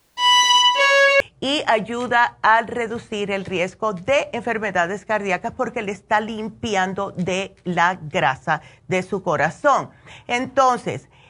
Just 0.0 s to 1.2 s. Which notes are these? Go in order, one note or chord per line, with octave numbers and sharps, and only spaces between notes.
B5
C#5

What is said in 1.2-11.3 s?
y ayuda a reducir el riesgo de enfermedades cardíacas porque le está limpiando de la grasa de su corazón. Entonces,